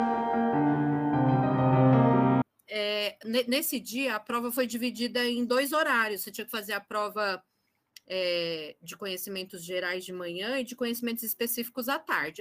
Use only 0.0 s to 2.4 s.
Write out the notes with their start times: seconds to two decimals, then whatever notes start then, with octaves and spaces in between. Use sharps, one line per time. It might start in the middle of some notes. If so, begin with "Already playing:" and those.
Already playing: A#3 G5
0.14 A#3
0.33 A#3
0.53 D3
0.73 D3
0.93 D3
1.13 C3 G5
1.28 G3 G5
1.43 D#5
1.53 C3
1.58 D#5
1.73 C3
1.93 A#3
2.13 G3